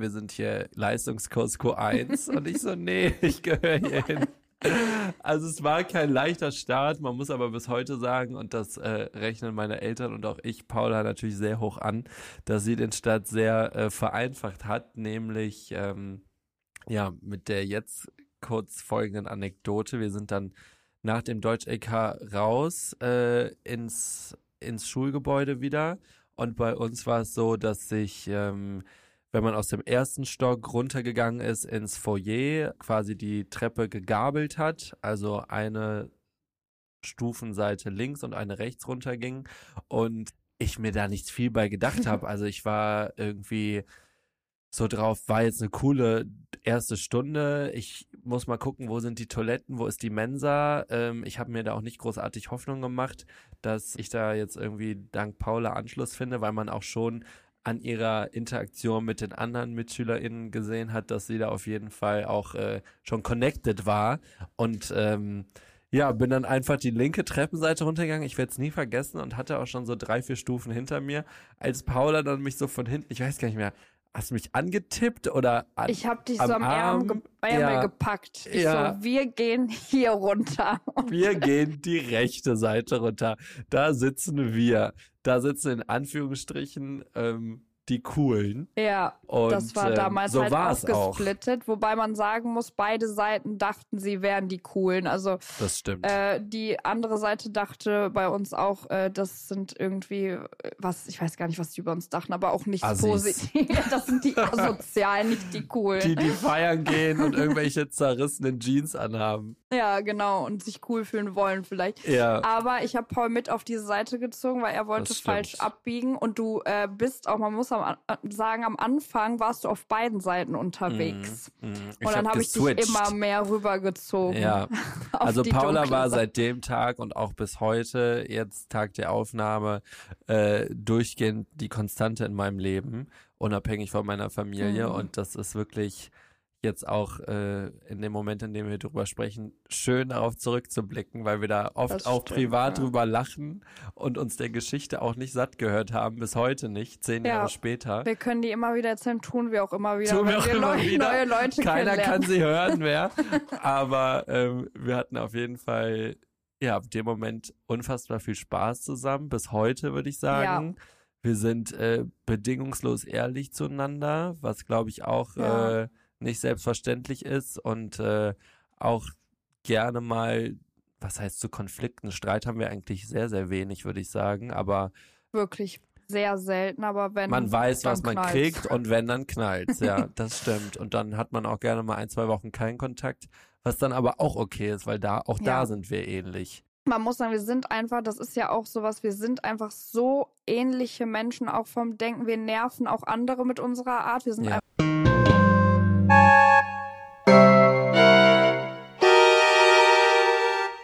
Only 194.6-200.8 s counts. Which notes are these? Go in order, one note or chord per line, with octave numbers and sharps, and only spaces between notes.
D#3
B1 A#2 C5
G2 F3 G3
C#5 G#5 A5
C3 G3 E5 C#6 C7
E4 A#4 F#5
F#4 G4 A#4 D#5 A5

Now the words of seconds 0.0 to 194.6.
Wir sind hier Leistungskurs Q1. Und ich so, nee, ich gehöre hier hin. Also es war kein leichter Start, man muss aber bis heute sagen, und das äh, rechnen meine Eltern und auch ich, Paula, natürlich sehr hoch an, dass sie den Start sehr äh, vereinfacht hat, nämlich ähm, ja mit der jetzt kurz folgenden Anekdote. Wir sind dann nach dem Deutsch-LK raus äh, ins, ins Schulgebäude wieder und bei uns war es so, dass sich ähm, wenn man aus dem ersten Stock runtergegangen ist ins Foyer, quasi die Treppe gegabelt hat, also eine Stufenseite links und eine rechts runterging und ich mir da nicht viel bei gedacht habe. Also ich war irgendwie so drauf, war jetzt eine coole erste Stunde. Ich muss mal gucken, wo sind die Toiletten, wo ist die Mensa. Ähm, ich habe mir da auch nicht großartig Hoffnung gemacht, dass ich da jetzt irgendwie dank Paula Anschluss finde, weil man auch schon an ihrer Interaktion mit den anderen MitschülerInnen gesehen hat, dass sie da auf jeden Fall auch äh, schon connected war. Und ähm, ja, bin dann einfach die linke Treppenseite runtergegangen. Ich werde es nie vergessen und hatte auch schon so drei, vier Stufen hinter mir, als Paula dann mich so von hinten, ich weiß gar nicht mehr, hast du mich angetippt oder an, Ich habe dich am so am Arm, ge Ärmel ja, gepackt. Ich Ja. so, wir gehen hier runter. Wir gehen die rechte Seite runter. Da sitzen wir. Da sitzen in Anführungsstrichen ähm, die Coolen. ja, Und, das war ähm, damals so halt war's auch. aufgesplittet, wobei man sagen muss, beide Seiten dachten, sie wären die coolen. Also Das stimmt. Äh, die andere Seite dachte bei uns auch, äh, das sind irgendwie, äh, was, ich weiß gar nicht, was die über uns dachten, aber auch nichts Assis. Positives. Das sind die Asozialen, nicht die coolen. die, die feiern gehen und irgendwelche zerrissenen Jeans anhaben. ja, genau, und sich cool fühlen wollen vielleicht. Ja. Aber ich habe Paul mit auf diese Seite gezogen, weil er wollte falsch abbiegen und du äh, bist auch, man muss am, sagen, am Anfang warst du auf beiden Seiten unterwegs. Mm, mm. Und dann hab habe ich dich immer mehr rübergezogen. Ja, also Paula war seit dem Tag und auch bis heute, jetzt Tag der Aufnahme, äh, durchgehend die Konstante in meinem Leben, unabhängig von meiner Familie. Mhm. Und das ist wirklich jetzt auch äh, in dem Moment, in dem wir drüber sprechen, schön darauf zurückzublicken, weil wir da oft Das auch stimmt, privat ja. drüber lachen und uns der Geschichte auch nicht satt gehört haben, bis heute nicht, zehn Ja. Jahre später. Wir können die immer wieder erzählen, tun wir auch immer wieder, Tun wir auch wir immer neu, wieder. neue Leute Keiner kann sie hören mehr. Aber ähm, wir hatten auf jeden Fall, ja, ab dem Moment unfassbar viel Spaß zusammen. Bis heute, würde ich sagen. Wir sind äh, bedingungslos ehrlich zueinander, was glaube ich auch Ja. äh, nicht selbstverständlich ist und äh, auch gerne mal, was heißt zu Konflikten? Streit haben wir eigentlich sehr, sehr wenig, würde ich sagen. Aber Wirklich sehr selten, aber wenn man weiß, was man knallt's. kriegt und wenn, dann knallt's. Ja, das stimmt. Und dann hat man auch gerne mal ein, zwei Wochen keinen Kontakt, was dann aber auch okay ist, weil da, auch da Ja. sind wir ähnlich. Man muss sagen, wir sind einfach, das ist ja auch sowas, wir sind einfach so ähnliche Menschen, auch vom Denken. Wir nerven auch andere mit unserer Art. Wir sind Ja.